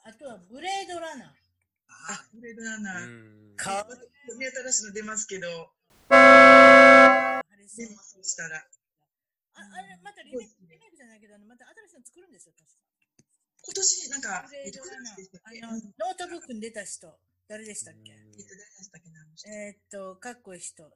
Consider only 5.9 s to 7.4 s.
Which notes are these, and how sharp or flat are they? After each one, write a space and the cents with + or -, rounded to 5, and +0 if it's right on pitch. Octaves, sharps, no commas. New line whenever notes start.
C4 -10 C#5 +0 E5 +30